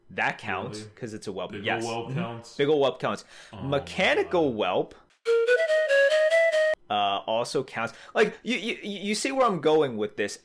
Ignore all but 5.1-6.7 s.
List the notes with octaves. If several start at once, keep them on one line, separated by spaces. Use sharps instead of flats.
A#4
B4
E5
D#5
C#5
D#5
E5
D#5